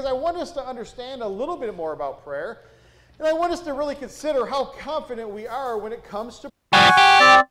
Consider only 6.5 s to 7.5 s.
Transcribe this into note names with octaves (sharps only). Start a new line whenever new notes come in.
F3 G3 F#5 G#5 C#6
G4
C4 D5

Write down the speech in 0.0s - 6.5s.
I want us to understand a little bit more about prayer. And I want us to really consider how confident we are when it comes to